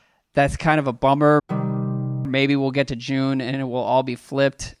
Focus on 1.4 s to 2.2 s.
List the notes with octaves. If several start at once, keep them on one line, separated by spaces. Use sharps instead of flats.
C3 D#3 G3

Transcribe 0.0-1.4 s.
that's kind of a bummer.